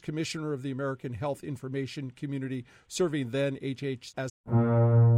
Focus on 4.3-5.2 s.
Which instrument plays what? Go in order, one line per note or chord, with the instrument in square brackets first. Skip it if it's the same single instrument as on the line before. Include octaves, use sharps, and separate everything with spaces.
[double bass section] A#2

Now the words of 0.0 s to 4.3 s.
commissioner of the American Health Information Community, serving then HHS